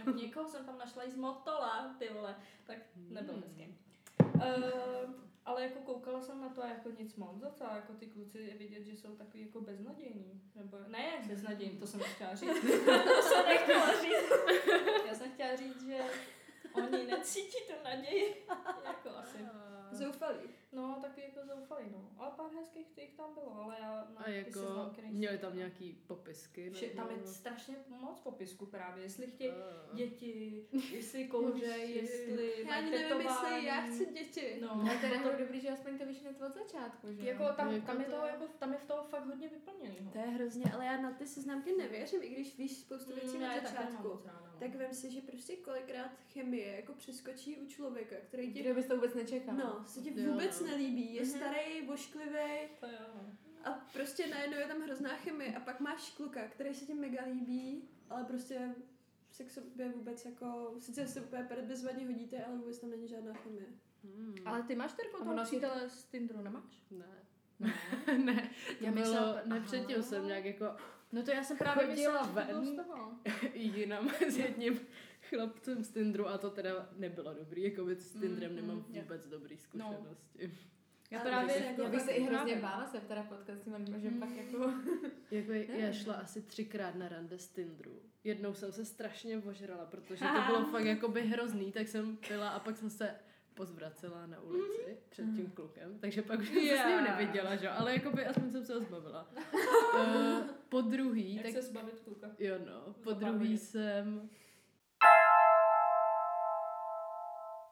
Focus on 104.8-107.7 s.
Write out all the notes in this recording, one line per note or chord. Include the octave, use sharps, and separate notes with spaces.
E5 F5 G#5 A5 C6 E6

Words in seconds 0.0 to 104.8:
No, někoho jsem tam našla i z Motola, ty vole, tak nebyl Hmm. hezký. Uh, ale jako koukala jsem na to a jako nic moc docela, jako ty kluci je vidět, že jsou takový jako beznadějní. Nebo ne jak beznadějní, to jsem nechtěla říct. to jsem nechtěla říct. Já jsem chtěla říct, že oni necítí tu naději. jako asi. Zoufalý. No, taky jako zoufalý, no. Ale pár hezkých těch tam bylo, ale já na A ty jako nejsem. měli tam nějaký popisky? Vše, tam je strašně moc popisku právě, jestli chtějí Ah. děti, jestli kouřejí, jestli Já ani nevím, jestli já chci děti. No, Ale to je dobrý, že aspoň to víš hned od začátku, že jako jo? tam, Jako tam, je to- toho, jako, tam je v toho fakt hodně vyplněného. To je hrozně, ale já na ty seznamky nevěřím, i když víš spoustu věcí Mm, na začátku. no. Tak vem si, že prostě kolikrát chemie jako přeskočí u člověka, který ti Kdo bys to vůbec nečekal? No, se ti vůbec no. Nelíbí, je Mhm. starý, vošklivý To jo, no. a prostě najednou je tam hrozná chemie a pak máš kluka, který se ti mega líbí, ale prostě se k sobě vůbec jako, sice se úplně bezvadně hodíte, ale vůbec tam není žádná chemie. Hmm. Ale ty máš Terko toho přítele z Tinderu, nemáš? Ne. Ne. ne, to Já bylo, myslela- ne, aha. předtím jsem nějak jako No to já jsem právě Chodila myslela, že to bylo ven. z toho. jinam s jedním chlapcem z Tinderu a to teda nebylo dobrý, jako by s Tinderem Mm, nemám mm, vůbec dobrý zkušenosti. Já Ale právě bych se Já bych se i hrozně bála se teda potkat s tím, že Mm. pak jako... Jako já šla asi třikrát na rande z Tinderu. Jednou jsem se strašně ožrala, protože to bylo fakt jako by hrozný, tak jsem pila a pak jsem se pozvracela na ulici před tím klukem, takže pak už jsem se s ním Yeah. neviděla, že? jo, ale jako by aspoň jsem se ho zbavila. uh, po druhý, Jak tak se zbavit kluka? Jo no, po druhý jsem,